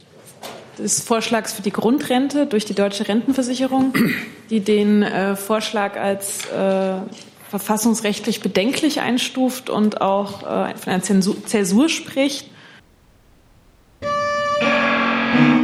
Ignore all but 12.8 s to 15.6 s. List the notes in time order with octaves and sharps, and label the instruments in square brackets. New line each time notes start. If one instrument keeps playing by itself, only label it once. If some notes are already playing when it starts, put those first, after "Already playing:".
[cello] D5
[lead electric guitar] A#3 C#4
[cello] D#3 B3